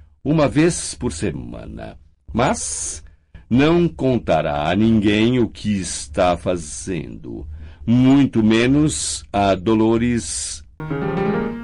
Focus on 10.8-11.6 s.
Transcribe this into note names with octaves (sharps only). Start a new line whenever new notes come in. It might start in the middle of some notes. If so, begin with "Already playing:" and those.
Already playing: D#3
C#3
G3
F3
G3
G#3
A#3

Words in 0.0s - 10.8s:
uma vez por semana, mas não contará a ninguém o que está fazendo, muito menos a Dolores